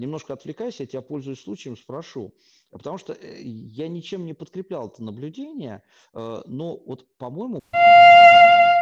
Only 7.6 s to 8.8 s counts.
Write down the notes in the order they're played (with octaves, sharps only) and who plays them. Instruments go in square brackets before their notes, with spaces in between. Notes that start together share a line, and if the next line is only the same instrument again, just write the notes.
[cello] F5